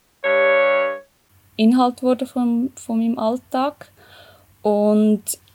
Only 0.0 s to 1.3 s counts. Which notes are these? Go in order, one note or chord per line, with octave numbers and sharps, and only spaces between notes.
G2 G3 C#5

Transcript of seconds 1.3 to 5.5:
Inhalt geworden von, von meinem Alltag. Und